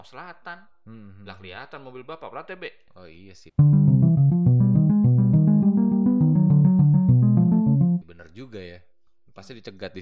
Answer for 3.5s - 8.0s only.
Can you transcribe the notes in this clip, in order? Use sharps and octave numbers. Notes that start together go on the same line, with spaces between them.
D3
G3
C3
E3
C#3
F3
B2
G3
D#3
G#3
B2
G3
D#3
G#3
G3
A#3
G3
B3
D#3
F#3
D3
F#3
D3
F#3
B2
G#3
F3
A3
C#3
F3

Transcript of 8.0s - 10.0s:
bener juga ya. Pasti dicegat di